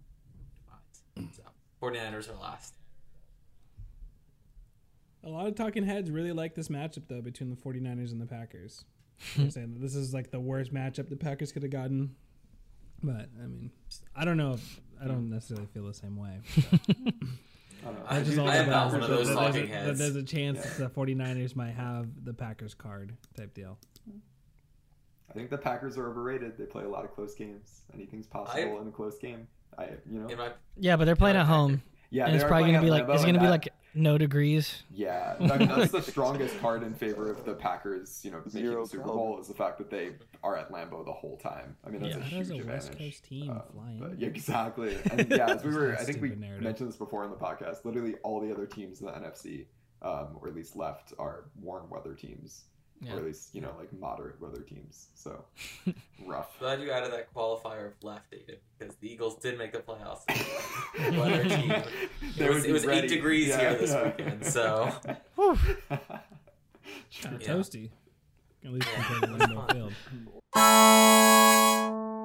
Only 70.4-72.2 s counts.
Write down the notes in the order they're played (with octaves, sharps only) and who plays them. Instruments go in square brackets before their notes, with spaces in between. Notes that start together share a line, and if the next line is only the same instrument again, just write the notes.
[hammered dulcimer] A3 [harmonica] C#5 G#5 B5